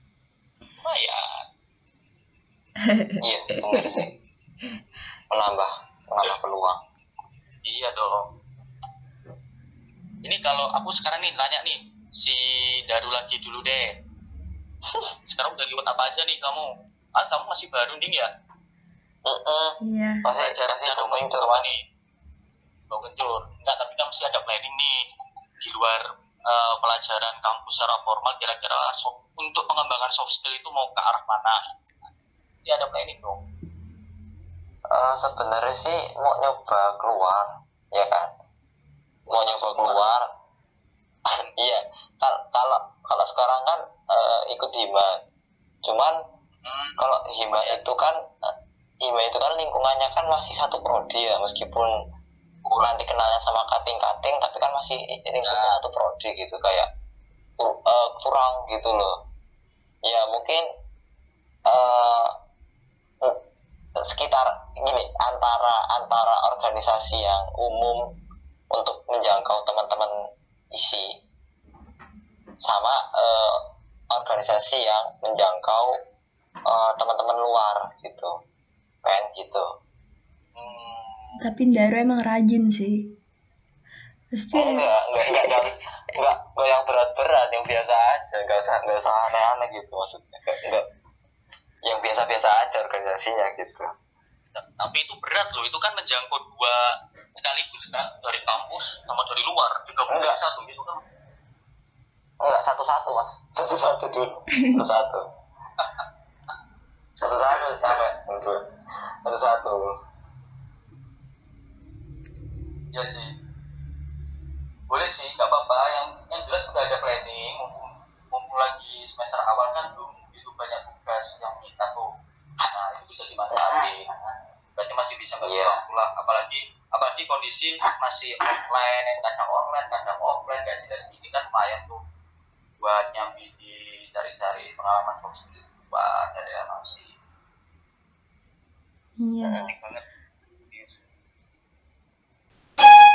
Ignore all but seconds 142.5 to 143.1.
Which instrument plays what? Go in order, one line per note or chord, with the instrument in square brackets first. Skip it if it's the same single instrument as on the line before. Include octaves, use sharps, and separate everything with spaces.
[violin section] G#5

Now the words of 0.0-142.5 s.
lumayan. Iya benar sih menambah menambah peluang iya dong. Ini kalau aku sekarang nih tanya nih si Daru lagi dulu deh. Sekarang udah lewat apa aja nih kamu? Ah kamu masih baru nih ya? Mm-mm. iya. masih ada masih ada mas nih. Belum kencur. Enggak tapi kan mesti ada planning nih di luar eh, pelajaran kampus secara formal kira-kira so- untuk pengembangan soft skill itu mau ke arah mana? Ini ada planning dong Eh, sebenarnya sih mau nyoba keluar ya kan? Mau nyoba keluar. iya Kal- kalau kalau sekarang kan eh, ikut hima. Cuman hmm, kalau hima itu kan eh, hima itu kan lingkungannya kan masih satu prodi ya meskipun nanti kenalnya sama kating-kating tapi kan masih lingkungan Ya. satu prodi gitu kayak eh, kurang gitu loh. Ya mungkin eh sekitar gini antara antara organisasi yang umum untuk menjangkau teman-teman isi sama eh, organisasi yang menjangkau eh, teman-teman luar gitu pengen gitu. Hmm, Tapi Daru emang rajin sih. Pasti Oh, enggak enggak enggak enggak harus- enggak enggak yang berat-berat yang biasa aja enggak usah enggak usah aneh-aneh gitu maksudnya. Enggak, enggak yang biasa-biasa aja organisasinya gitu. Tapi itu berat loh itu kan menjangkau dua sekaligus kan? Dari kampus sama dari luar. Digabung Enggak. jadi satu gitu kan? Enggak satu-satu mas. Satu-satu dulu satu-satu. Satu-satu capek dulu satu-satu ya sih boleh sih nggak apa-apa yang yang jelas udah ada planning mumpung mumpung lagi semester awal kan belum itu banyak tugas yang minta tuh nah itu bisa dimanfaatin berarti masih bisa bagi Iya. waktu lah apalagi apalagi kondisi masih online kadang online kadang offline gak jelas gini kan lumayan tuh buat nyambi di cari-cari pengalaman job sendiri buat dari relasi Iya. Banget Iya